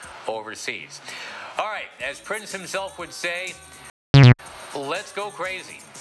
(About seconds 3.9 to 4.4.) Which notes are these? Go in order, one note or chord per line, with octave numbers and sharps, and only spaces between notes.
C#3
B2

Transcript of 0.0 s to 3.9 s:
overseas. All right, as Prince himself would say,